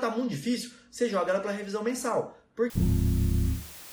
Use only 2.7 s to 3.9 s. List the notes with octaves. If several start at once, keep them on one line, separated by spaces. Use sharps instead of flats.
D1 G#2 F3 C4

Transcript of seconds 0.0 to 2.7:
tá muito difícil, você joga ela para revisão mensal. Por